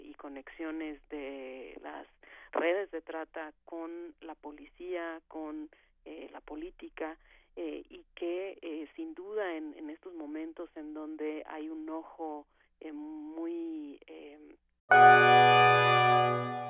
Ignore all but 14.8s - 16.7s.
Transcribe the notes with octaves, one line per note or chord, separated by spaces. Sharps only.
B2 G#4 D5 F#5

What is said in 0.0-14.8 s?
y conexiones de las redes de trata con la policía, con eh, la política eh, y que eh, sin duda en, en, estos momentos en donde hay un ojo eh, muy eh,